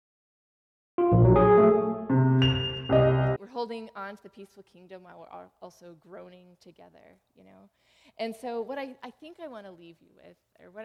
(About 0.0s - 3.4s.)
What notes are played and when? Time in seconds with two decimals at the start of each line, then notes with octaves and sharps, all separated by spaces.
0.98 F4
1.12 A#1
1.24 F#3
1.36 G#4
1.58 A3
2.10 C3
2.42 F7
2.89 C2 D#5